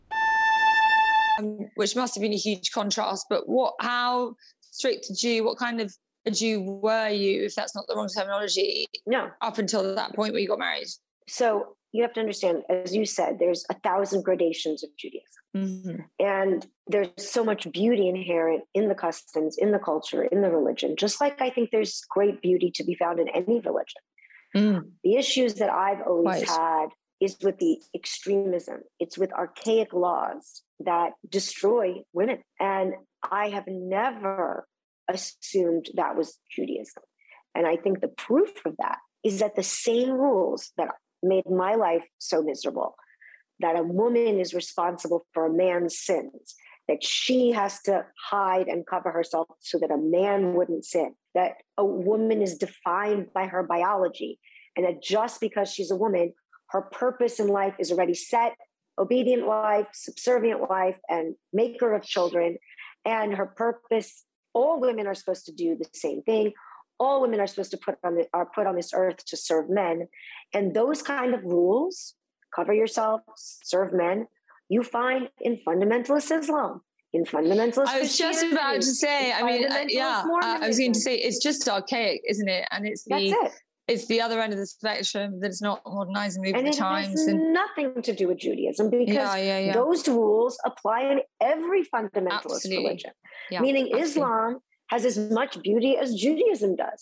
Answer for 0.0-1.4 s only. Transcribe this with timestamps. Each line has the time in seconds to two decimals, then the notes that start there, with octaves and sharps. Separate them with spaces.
0.13 A5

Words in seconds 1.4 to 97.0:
um, which must have been a huge contrast. But what, how strict a Jew, what kind of a Jew were you, if that's not the wrong terminology? No. Up until that point where you got married. So you have to understand, as you said, there's a thousand gradations of Judaism. Mm-hmm. And there's so much beauty inherent in the customs, in the culture, in the religion, just like I think there's great beauty to be found in any religion. Mm. The issues that I've always right. had is with the extremism, it's with archaic laws that destroy women. And I have never assumed that was Judaism. And I think the proof of that is that the same rules that made my life so miserable that a woman is responsible for a man's sins, that she has to hide and cover herself so that a man wouldn't sin, that a woman is defined by her biology, and that just because she's a woman, her purpose in life is already set obedient wife, subservient wife, and maker of children. And her purpose, all women are supposed to do the same thing. All women are supposed to put on the, are put on this earth to serve men. And those kind of rules, cover yourself, serve men, you find in fundamentalist Islam, in fundamentalist. I was just about to say. I mean, yeah, I was going to say it's just archaic, isn't it? And it's the it. it's the other end of the spectrum that it's not modernizing with and the it times. Has and nothing to do with Judaism because yeah, yeah, yeah. those rules apply in every fundamentalist Absolutely. religion. Meaning Absolutely. Islam has as much beauty as Judaism does.